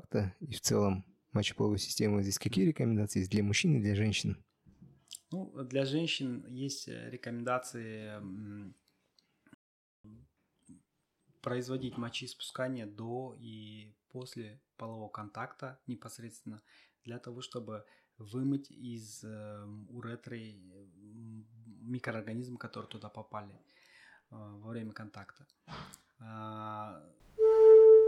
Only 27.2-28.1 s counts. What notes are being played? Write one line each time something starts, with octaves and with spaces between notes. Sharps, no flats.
A4